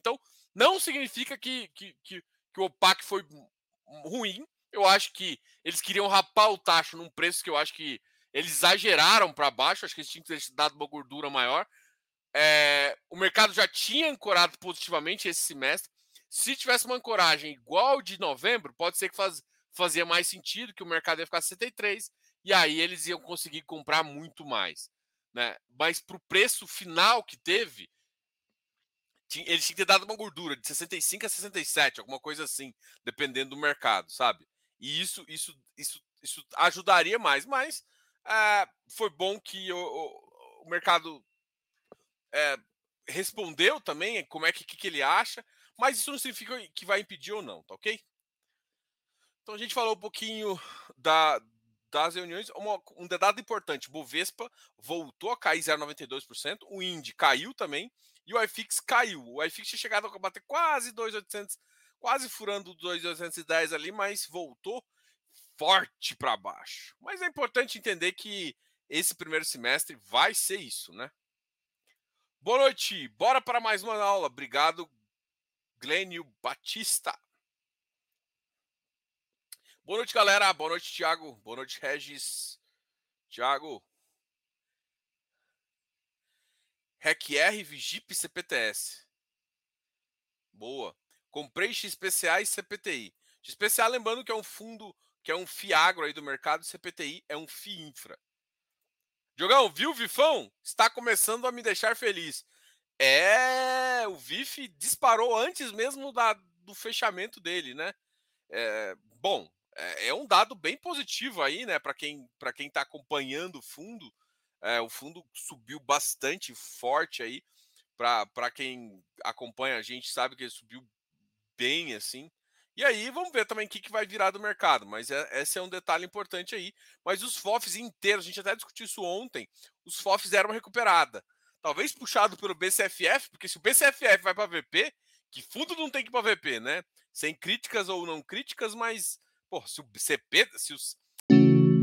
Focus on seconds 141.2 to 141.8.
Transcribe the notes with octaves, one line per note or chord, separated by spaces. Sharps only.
C#3 E3 A3 C#4 F#4